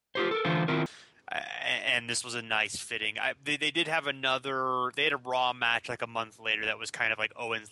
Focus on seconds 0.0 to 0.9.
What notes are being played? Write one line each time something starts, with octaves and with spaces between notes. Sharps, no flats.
F4 G4 C5
A4 A#4
D3 E3 A3 F4 C5
D#3 C4 E4 F4 A#4